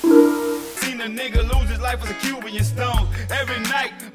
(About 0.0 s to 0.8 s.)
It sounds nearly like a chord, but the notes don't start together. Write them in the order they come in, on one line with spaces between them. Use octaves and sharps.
E4 D4 A#4